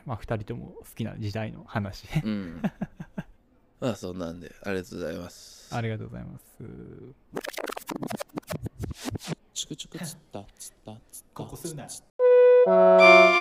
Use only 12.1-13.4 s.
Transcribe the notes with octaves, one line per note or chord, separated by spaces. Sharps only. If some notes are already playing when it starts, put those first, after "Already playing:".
B4
F#3 E5
F4 D6